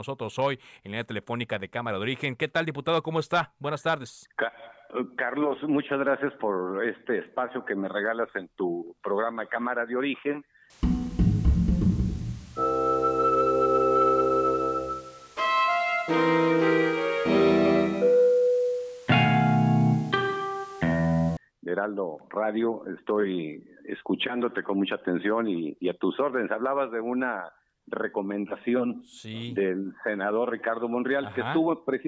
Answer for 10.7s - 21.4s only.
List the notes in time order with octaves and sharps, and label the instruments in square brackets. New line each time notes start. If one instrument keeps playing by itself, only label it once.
[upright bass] B3
G#2 D#3
D2 F3
F3
F#2 G#3
D#1
[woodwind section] C2 C3 E6
[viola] E5 [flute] C6
[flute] F5
[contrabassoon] E3 [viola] C4 A#4 [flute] D#4
[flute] G4 [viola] G#4 A#4
[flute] C#5
[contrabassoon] E2 [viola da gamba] G3 D#5 [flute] E5
[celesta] B4
[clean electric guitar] B2 D#3 A3 F5 F#5 G#5
G4
E2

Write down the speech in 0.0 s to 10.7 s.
nosotros hoy en la telefónica de Cámara de Origen. ¿Qué tal, diputado? ¿Cómo está? Buenas tardes. Carlos, muchas gracias por este espacio que me regalas en tu programa Cámara de Origen